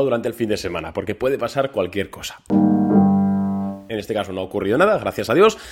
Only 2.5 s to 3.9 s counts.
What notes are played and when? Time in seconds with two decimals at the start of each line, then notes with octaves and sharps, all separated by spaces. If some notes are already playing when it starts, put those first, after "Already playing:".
Already playing: G#2 D#3 G3 A#3 D4
2.90 G2 D3 G3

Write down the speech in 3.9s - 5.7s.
Este caso no ha ocurrido nada, gracias a Dios,